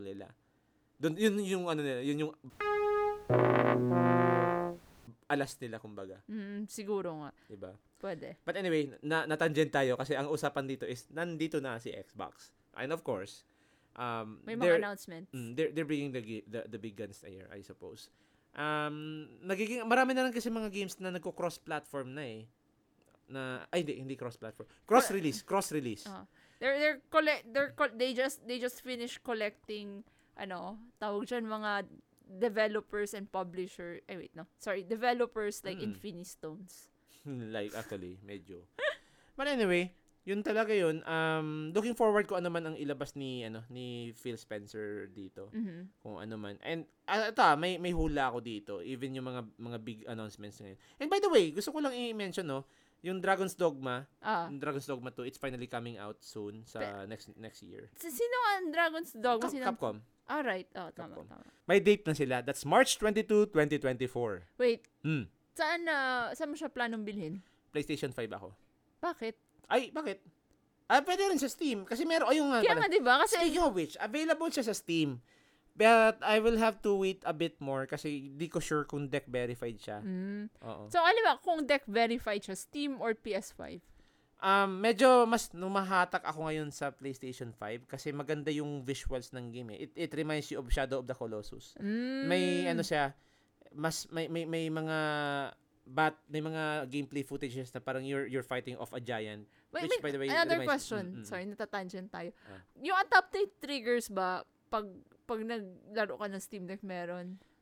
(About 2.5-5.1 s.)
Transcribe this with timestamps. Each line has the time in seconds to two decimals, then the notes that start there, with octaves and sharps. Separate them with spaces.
2.60 G#4
3.30 A1 B2
3.91 F3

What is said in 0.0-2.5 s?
nila. Doon yun yung ano nila, yun yung